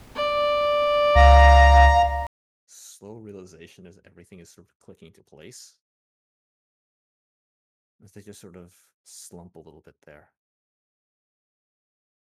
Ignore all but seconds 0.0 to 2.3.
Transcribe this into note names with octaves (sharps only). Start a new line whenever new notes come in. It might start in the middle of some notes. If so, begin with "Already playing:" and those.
D5
C#2 F5 A#5